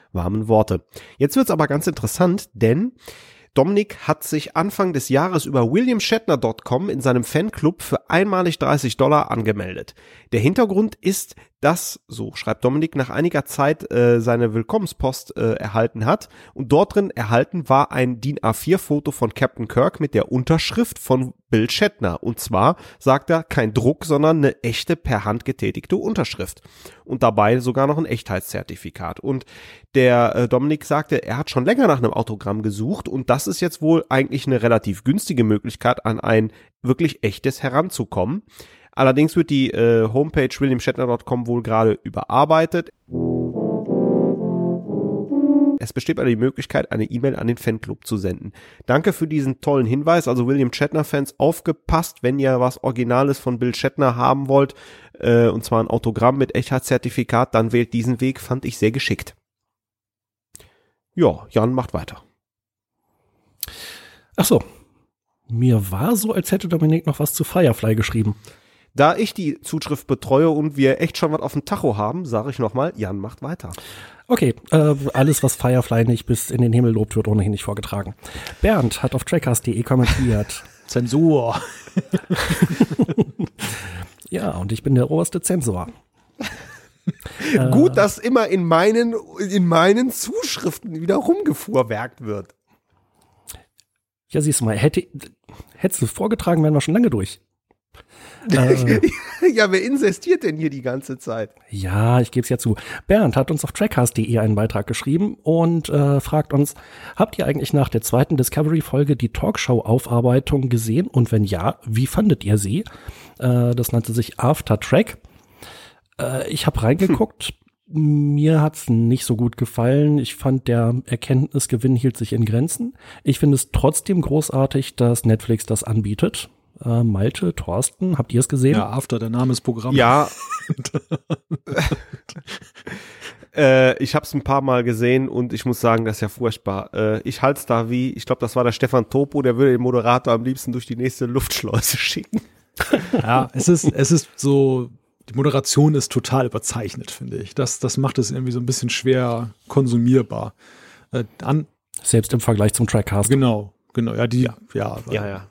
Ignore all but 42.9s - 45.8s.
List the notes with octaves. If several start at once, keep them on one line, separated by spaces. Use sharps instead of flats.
E2 B2
A#2 D3 E3 F3 G#3 A3
B2 D#3 F3 G3 A#3 C4
C3 F3 A3
A2 C3 D#3 E3 G3 G#3
E3 C#4 D4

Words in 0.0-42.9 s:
warmen Worte. Jetzt wird's aber ganz interessant, denn Dominik hat sich Anfang des Jahres über williamshatner.com in seinem Fanclub für einmalig 30 Dollar angemeldet. Der Hintergrund ist, dass, so schreibt Dominik, nach einiger Zeit äh, seine Willkommenspost äh, erhalten hat und dort drin erhalten war ein DIN A4-Foto von Captain Kirk mit der Unterschrift von Bill Shatner. Und zwar sagt er kein Druck, sondern eine echte per Hand getätigte Unterschrift. Und dabei sogar noch ein Echtheitszertifikat. Und der äh, Dominik sagte, er hat schon länger nach einem Autogramm gesucht und das ist jetzt wohl eigentlich eine relativ günstige Möglichkeit, an ein wirklich echtes heranzukommen. Allerdings wird die äh, Homepage williamshatner.com wohl gerade überarbeitet.